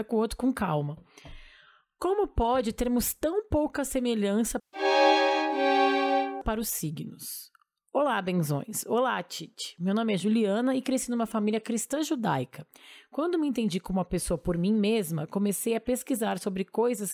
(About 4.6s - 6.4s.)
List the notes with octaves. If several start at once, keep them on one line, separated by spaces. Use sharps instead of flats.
D#4 G4 C#5 G#5
C#4 G4 C#5 G5